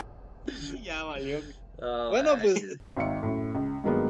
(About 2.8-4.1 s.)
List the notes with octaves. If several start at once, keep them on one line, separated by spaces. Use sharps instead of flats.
G#1 D#3 E5 F5 C#7
F#2 A2
C#2
G2 D#3 F#3 G#3 A#3 B3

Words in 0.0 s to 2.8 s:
Ya valió. Oh, Bueno, pues